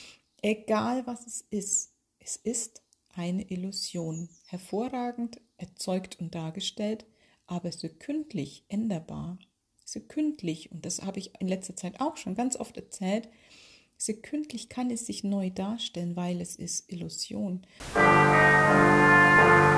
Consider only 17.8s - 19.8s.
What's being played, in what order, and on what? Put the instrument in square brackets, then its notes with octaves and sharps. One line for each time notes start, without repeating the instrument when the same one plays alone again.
[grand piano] G1 G2 D3 F3 [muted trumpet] G4
[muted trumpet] D#4
[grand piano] G1 G2 D3 F3 [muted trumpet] F4
[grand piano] G1 G2 D3 F3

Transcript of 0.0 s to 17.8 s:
Egal was es ist, es ist eine Illusion. Hervorragend erzeugt und dargestellt, aber sekündlich änderbar. Sekündlich, und das habe ich in letzter Zeit auch schon ganz oft erzählt, sekündlich kann es sich neu darstellen, weil es ist Illusion.